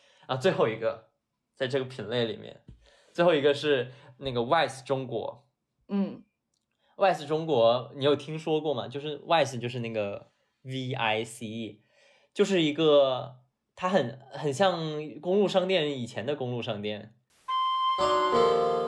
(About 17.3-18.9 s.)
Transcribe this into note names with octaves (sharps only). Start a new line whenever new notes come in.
C6
F#3 D4 D#4
D#2 F3 A4